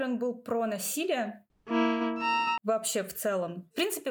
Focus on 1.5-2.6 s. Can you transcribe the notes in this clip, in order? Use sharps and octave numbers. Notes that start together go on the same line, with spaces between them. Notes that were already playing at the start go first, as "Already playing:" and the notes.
A#3 E4
A#5 E6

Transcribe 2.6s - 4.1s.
вообще в целом. В принципе,